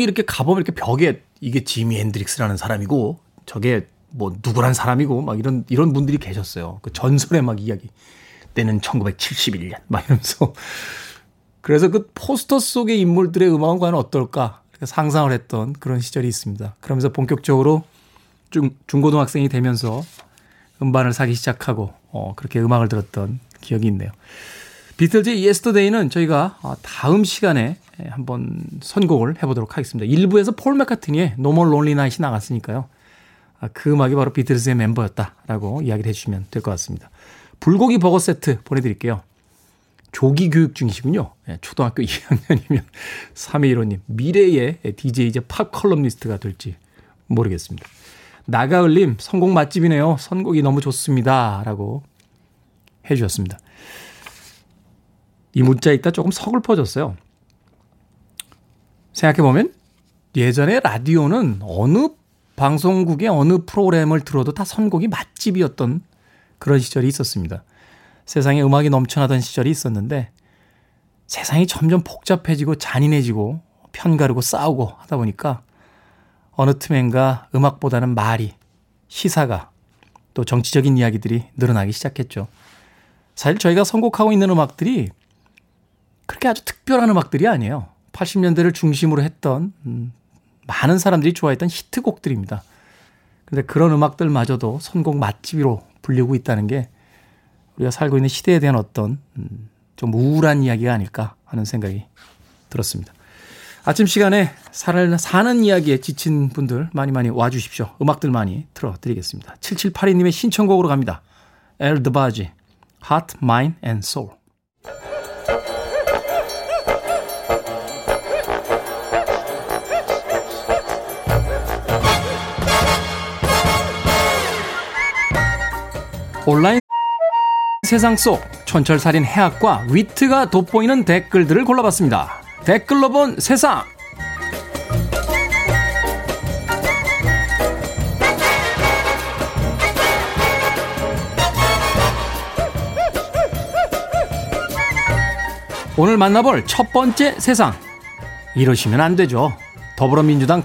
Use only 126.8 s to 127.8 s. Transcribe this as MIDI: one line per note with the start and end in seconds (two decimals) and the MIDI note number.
126.90 127.18 82
127.19 127.30 76
127.31 127.73 82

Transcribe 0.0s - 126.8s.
이렇게 가보면 이렇게 벽에 이게 지미 헨드릭스라는 사람이고 저게 뭐 누구란 사람이고 막 이런 이런 분들이 계셨어요. 그 전설의 막 이야기. 때는 1971년 막 이러면서 그래서 그 포스터 속의 인물들의 음악은 과연 어떨까 상상을 했던 그런 시절이 있습니다. 그러면서 본격적으로 중, 중고등학생이 되면서 음반을 사기 시작하고 어, 그렇게 음악을 들었던 기억이 있네요. 비틀즈의 Yesterday는 저희가 어, 다음 시간에 한번 선곡을 해보도록 하겠습니다. 일부에서 폴 맥카트니의 No More Lonely Nights이 나갔으니까요. 아, 그 음악이 바로 비틀즈의 멤버였다라고 이야기를 해주시면 될것 같습니다. 불고기 버거 세트 보내드릴게요. 조기 교육 중이시군요. 네, 초등학교 2학년이면 321호님 미래의 DJ이자 팝 컬럼니스트가 될지 모르겠습니다. 나가을님 선곡 맛집이네요. 선곡이 너무 좋습니다. 라고 해주셨습니다. 이 문자 읽다 조금 서글퍼졌어요. 생각해보면 예전에 라디오는 어느 방송국의 어느 프로그램을 들어도 다 선곡이 맛집이었던 그런 시절이 있었습니다. 세상에 음악이 넘쳐나던 시절이 있었는데 세상이 점점 복잡해지고 잔인해지고 편가르고 싸우고 하다 보니까 어느 틈엔가 음악보다는 말이, 시사가, 또 정치적인 이야기들이 늘어나기 시작했죠. 사실 저희가 선곡하고 있는 음악들이 그렇게 아주 특별한 음악들이 아니에요. 80년대를 중심으로 했던 음, 많은 사람들이 좋아했던 히트곡들입니다. 근데 그런 음악들마저도 선곡 맛집으로 불리고 있다는 게 우리가 살고 있는 시대에 대한 어떤 음, 좀 우울한 이야기가 아닐까 하는 생각이 들었습니다. 아침 시간에 살을 사는 이야기에 지친 분들 많이 많이 와주십시오. 음악들 많이 틀어드리겠습니다. 7782님의 신청곡으로 갑니다. 엘드바지, Heart, Mind and Soul. 온라인